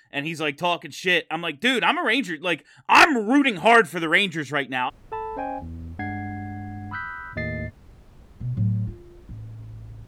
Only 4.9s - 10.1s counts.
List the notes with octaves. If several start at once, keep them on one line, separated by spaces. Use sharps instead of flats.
A4 A5 B5
C#4 C5 D#5 G5 G#5
E2
G2 G#3 D4 F#5 G#6 C7
B5 D#6 E6 F#6 G6 B6
D#2 A2 A3 D#5 A6 C7
B2
A2 F#3
F4
A1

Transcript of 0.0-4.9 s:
and he's like talking shit. I'm like, dude, I'm a Ranger. Like I'm rooting hard for the Rangers right now.